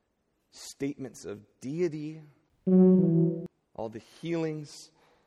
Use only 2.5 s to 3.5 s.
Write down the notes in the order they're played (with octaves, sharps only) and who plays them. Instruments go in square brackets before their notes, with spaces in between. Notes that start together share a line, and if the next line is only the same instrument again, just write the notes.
[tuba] F#3
E3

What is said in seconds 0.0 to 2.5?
statements of deity,